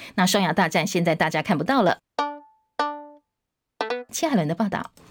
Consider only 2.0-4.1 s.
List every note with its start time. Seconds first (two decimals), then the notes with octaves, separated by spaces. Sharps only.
2.19 D4
2.79 D4
3.81 A3
3.90 B3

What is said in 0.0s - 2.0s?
那双牙大战现在大家看不到了。